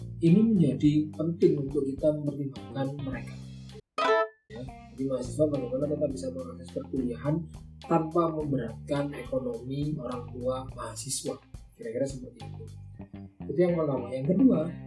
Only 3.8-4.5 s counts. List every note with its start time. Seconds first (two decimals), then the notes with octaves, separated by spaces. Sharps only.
3.98 D#5
4.01 E4
4.04 B4
4.08 A4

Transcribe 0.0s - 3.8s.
ini menjadi penting untuk kita mempertimbangkan mereka